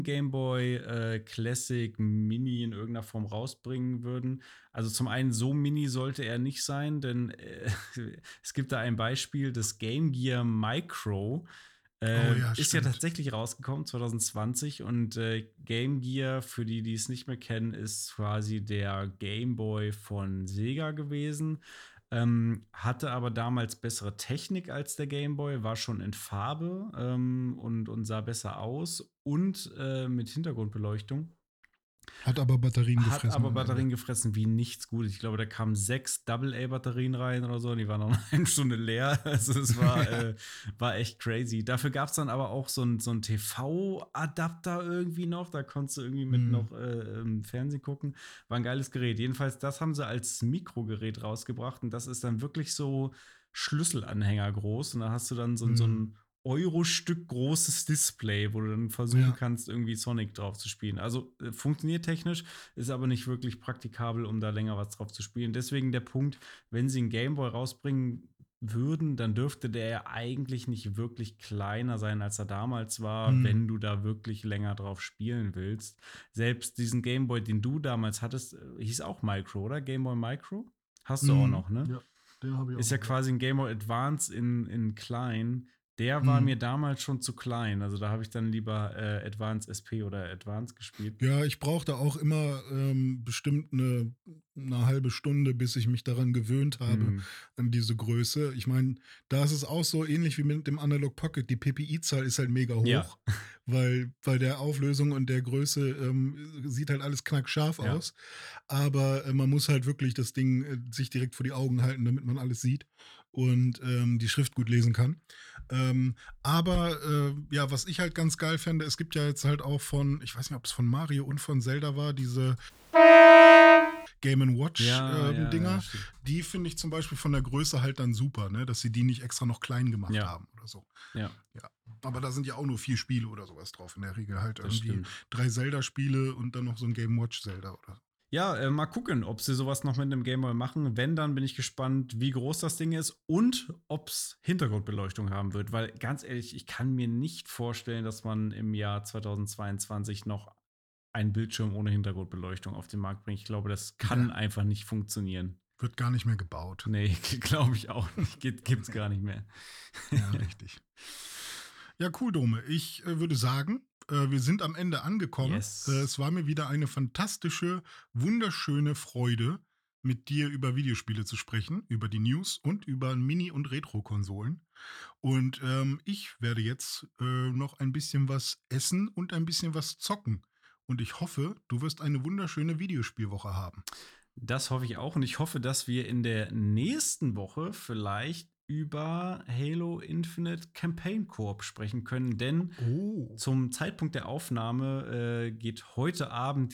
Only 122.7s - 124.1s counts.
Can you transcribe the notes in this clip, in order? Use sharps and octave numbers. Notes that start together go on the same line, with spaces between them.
D#4 E4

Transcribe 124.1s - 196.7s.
Game Watch ja, ja. Ja, die finde ich zum Beispiel von der Größe halt dann super, ne? dass sie die nicht extra noch klein gemacht haben oder so. Ja. ja. Aber da sind ja auch nur vier Spiele oder sowas drauf. In der Regel halt das irgendwie stimmt. drei Zelda-Spiele und dann noch so ein Game Watch Zelda oder so. Ja, äh, mal gucken, ob sie sowas noch mit einem Gameboy machen. Wenn, dann bin ich gespannt, wie groß das Ding ist und ob es Hintergrundbeleuchtung haben wird. Weil ganz ehrlich, ich kann mir nicht vorstellen, dass man im Jahr 2022 noch einen Bildschirm ohne Hintergrundbeleuchtung auf den Markt bringt. Ich glaube, das kann ja. einfach nicht funktionieren. Wird gar nicht mehr gebaut. Nee, glaube ich auch nicht. Gibt es gar nicht mehr. Ja, richtig. Ja, cool, Dome. Ich äh, würde sagen, äh, wir sind am Ende angekommen. Yes. Äh, es war mir wieder eine fantastische, wunderschöne Freude, mit dir über Videospiele zu sprechen, über die News und über Mini- und Retro-Konsolen. Und ähm, ich werde jetzt äh, noch ein bisschen was essen und ein bisschen was zocken. Und ich hoffe, du wirst eine wunderschöne Videospielwoche haben. Das hoffe ich auch. Und ich hoffe, dass wir in der nächsten Woche vielleicht über Halo Infinite Campaign Coop sprechen können, denn oh. zum Zeitpunkt der Aufnahme äh, geht heute Abend